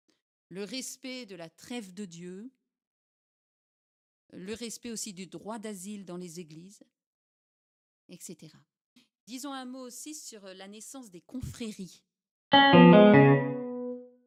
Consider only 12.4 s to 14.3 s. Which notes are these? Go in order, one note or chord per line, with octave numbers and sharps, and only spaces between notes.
C#4
F3 B3
G#3
C#3